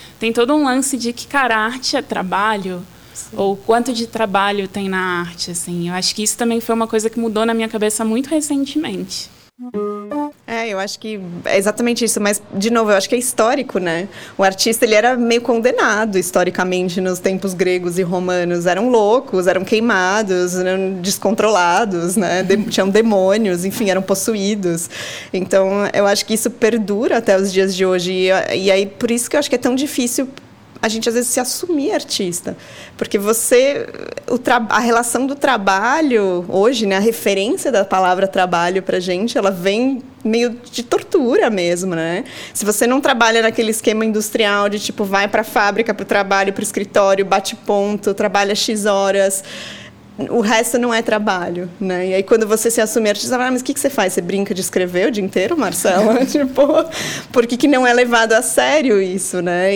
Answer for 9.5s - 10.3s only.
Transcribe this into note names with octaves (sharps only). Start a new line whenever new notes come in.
B3
G#3 G#4
D4 D5